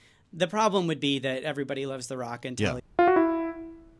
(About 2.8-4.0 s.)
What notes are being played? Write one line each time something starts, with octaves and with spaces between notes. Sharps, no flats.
F4
F#4
E4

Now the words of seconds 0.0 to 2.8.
the problem would be that everybody loves The Rock until Yeah.